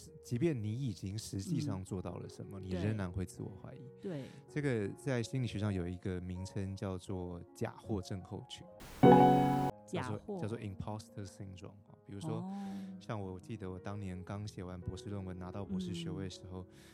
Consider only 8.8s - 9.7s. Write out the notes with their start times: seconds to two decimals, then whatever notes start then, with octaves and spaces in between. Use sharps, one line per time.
9.03 C#3 F#3 B3 F#5
9.12 G#5
9.20 F#5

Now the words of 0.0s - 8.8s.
即便你已经实际上做到了什么，嗯、你仍然会自我怀疑。对，这个在心理学上有一个名称叫做假货症候群。